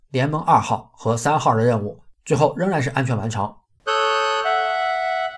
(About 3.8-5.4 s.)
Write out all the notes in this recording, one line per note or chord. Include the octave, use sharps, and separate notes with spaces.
A4 C#5 D#6 F#6 G6
E5 F#5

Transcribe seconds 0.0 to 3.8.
联盟二号和三号的任务最后仍然是安全完成，